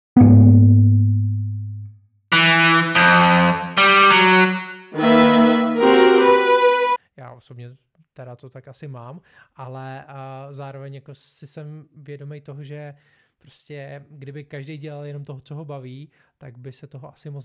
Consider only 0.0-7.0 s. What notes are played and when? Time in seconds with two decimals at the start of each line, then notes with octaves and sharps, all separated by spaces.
0.17 G#2 A#3 B3
2.32 E3
2.95 F2
3.78 G3
4.11 F#3
4.95 D#3 A#3 B4 E5
5.79 C4 F#4 G4 A#4
6.24 B4